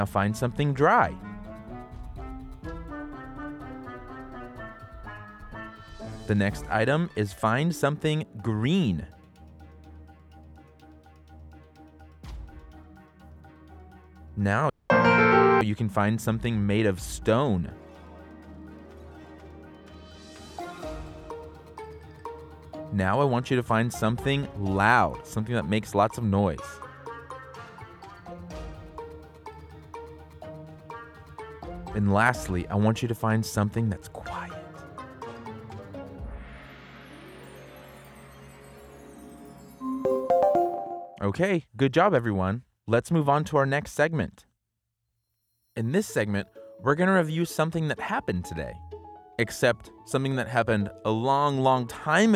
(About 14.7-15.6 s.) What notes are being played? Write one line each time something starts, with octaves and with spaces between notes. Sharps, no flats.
A#2 F3 A#3 C5
A#4
A4
G4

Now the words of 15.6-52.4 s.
you can find something made of stone. Now I want you to find something loud, something that makes lots of noise. And lastly, I want you to find something that's quiet. Okay, good job, everyone. Let's move on to our next segment. In this segment, we're going to review something that happened today, except something that happened a long, long time